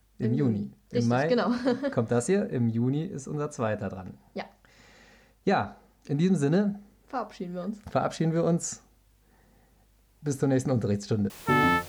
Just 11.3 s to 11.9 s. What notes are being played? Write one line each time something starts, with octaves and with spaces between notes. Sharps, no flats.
B2 D3 A4
F2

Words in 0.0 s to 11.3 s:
Im Juni. Im Richtig, Mai genau. kommt das hier. Im Juni ist unser zweiter dran. Ja, Ja, in diesem Sinne verabschieden wir uns. verabschieden wir uns. Bis zur nächsten Unterrichtsstunde.